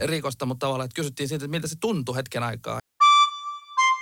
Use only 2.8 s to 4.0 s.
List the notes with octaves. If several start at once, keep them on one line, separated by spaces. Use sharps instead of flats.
D6
C6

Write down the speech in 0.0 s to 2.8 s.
rikosta. Mutta tavallaan, että kysyttiin siitä, että miltä se tuntui hetken aikaa.